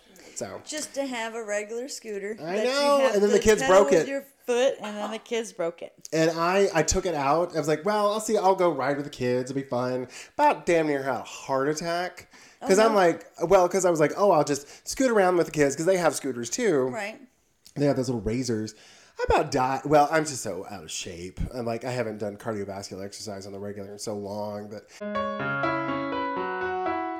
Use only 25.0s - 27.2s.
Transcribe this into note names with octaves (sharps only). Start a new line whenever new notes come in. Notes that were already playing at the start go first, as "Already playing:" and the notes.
Already playing: G#3
C#5
C#3
E4
C#4
B4
F#3
F#4
E4